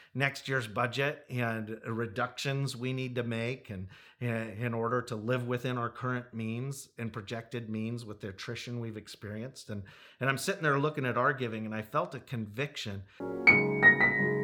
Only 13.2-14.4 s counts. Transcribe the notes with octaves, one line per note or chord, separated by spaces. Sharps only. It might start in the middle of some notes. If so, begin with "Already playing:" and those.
Already playing: A#2 F#3 C#4 G#4
F#2 C#3 G#3 D#4 G#4 C#7
A#6
B6
F#2 C#3 G#3 D#4 G#4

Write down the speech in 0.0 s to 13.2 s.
next year's budget and reductions we need to make and in order to live within our current means and projected means with the attrition we've experienced. And, and I'm sitting there looking at our giving and I felt a conviction